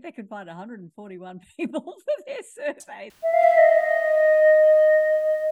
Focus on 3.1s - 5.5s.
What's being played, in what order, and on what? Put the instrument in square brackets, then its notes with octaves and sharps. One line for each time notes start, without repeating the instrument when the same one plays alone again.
[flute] E5
F5
E5
D#5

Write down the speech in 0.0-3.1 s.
They could find 141 people for their survey.